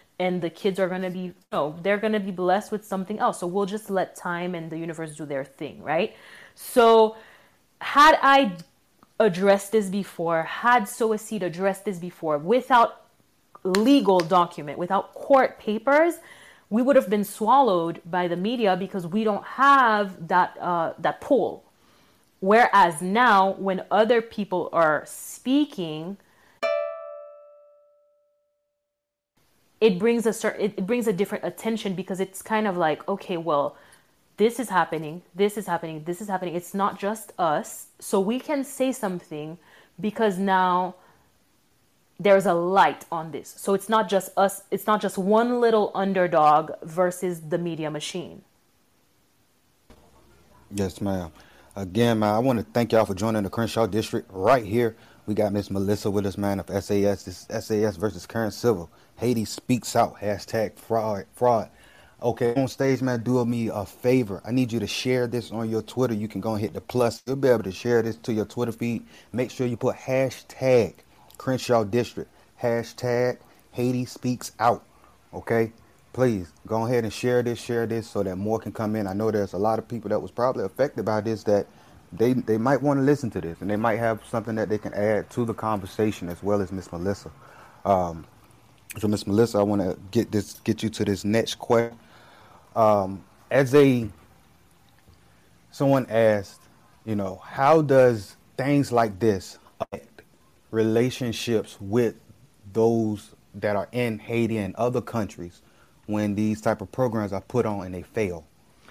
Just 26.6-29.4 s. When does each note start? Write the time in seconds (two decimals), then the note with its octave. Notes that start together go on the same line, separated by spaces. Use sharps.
26.63 D5 E5